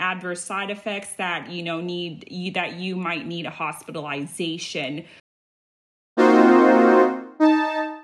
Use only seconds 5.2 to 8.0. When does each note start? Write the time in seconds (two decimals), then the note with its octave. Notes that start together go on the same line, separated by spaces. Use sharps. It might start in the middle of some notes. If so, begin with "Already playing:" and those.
6.17 A#3 C4 D#4 F4 F#4 C5
7.40 D#4 A5